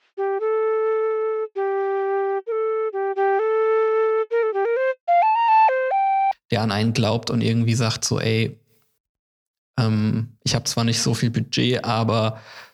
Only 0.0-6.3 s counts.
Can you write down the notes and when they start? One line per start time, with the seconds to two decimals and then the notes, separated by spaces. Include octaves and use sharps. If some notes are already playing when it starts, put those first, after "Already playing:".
0.18 G4
0.40 A4
1.56 G4
2.47 A#4
2.52 A4
2.93 G4
3.16 G4
3.39 A4
4.31 A#4
4.43 A4
4.54 G4
4.65 A#4
4.77 C5
5.08 F5
5.22 A5
5.35 A#5
5.48 A5
5.69 C5
5.91 G5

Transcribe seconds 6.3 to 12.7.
der an einen glaubt und irgendwie sagt so, ey, ähm, ich habe zwar nicht so viel Budget, aber